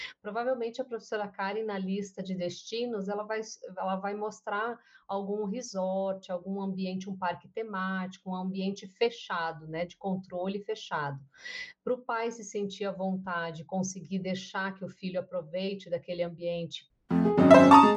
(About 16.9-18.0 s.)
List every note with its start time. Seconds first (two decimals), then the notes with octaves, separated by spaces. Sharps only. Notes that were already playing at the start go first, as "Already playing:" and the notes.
17.11 F2 A3
17.25 G#4
17.38 G#1 F#2 C#4 D#5
17.51 C5 E5
17.71 A5 A#5 C#6 D#6
17.83 G#3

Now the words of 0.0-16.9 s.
Provavelmente a professora Karen, na lista de destinos, ela vai, ela vai mostrar algum resort, algum ambiente, um parque temático, um ambiente fechado, né? De controle fechado. Para o pai se sentir à vontade, conseguir deixar que o filho aproveite daquele ambiente